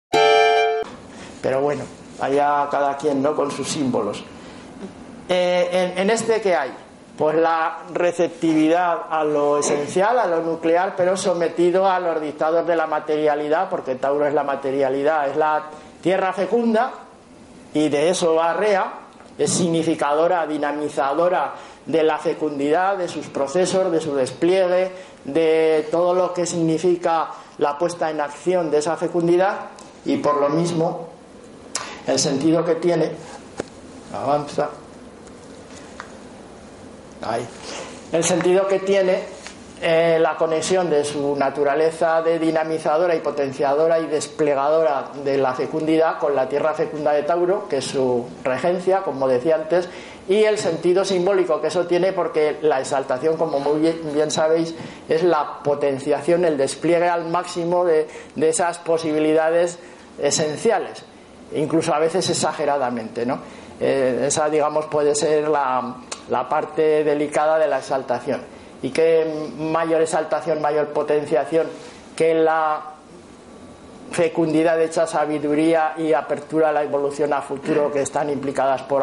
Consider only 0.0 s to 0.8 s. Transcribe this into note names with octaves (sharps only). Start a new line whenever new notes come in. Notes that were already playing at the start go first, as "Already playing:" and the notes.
A4 D5 F5 G5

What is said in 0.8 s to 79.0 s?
Pero bueno, allá cada quien ¿no? con sus símbolos. Eh, en, este que hay, pues la receptividad a lo esencial, a lo nuclear, pero sometido a los dictados de la materialidad, porque Tauro es la materialidad, es la tierra fecunda, y de eso va Rea, es significadora, dinamizadora de la fecundidad, de sus procesos, de su despliegue, de todo lo que significa la puesta en acción de esa fecundidad, y por lo mismo, el sentido que tiene, avanza, el sentido que tiene eh, la conexión de su naturaleza de dinamizadora y potenciadora y desplegadora de la fecundidad con la tierra fecunda de Tauro, que es su regencia, como decía antes, y el sentido simbólico que eso tiene porque la exaltación, como muy bien, sabéis, es la potenciación, el despliegue al máximo de, esas posibilidades esenciales, incluso a veces exageradamente, ¿no? Eh, esa, digamos, puede ser la, la parte delicada de la exaltación. y qué mayor exaltación, mayor potenciación que la fecundidad de hecha sabiduría y apertura a la evolución a futuro que están implicadas por